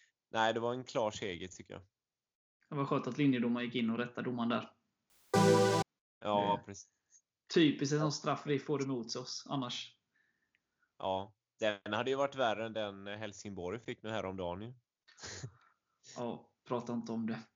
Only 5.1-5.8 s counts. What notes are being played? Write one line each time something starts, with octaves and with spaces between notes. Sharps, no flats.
A2 E3 G3 G4 B4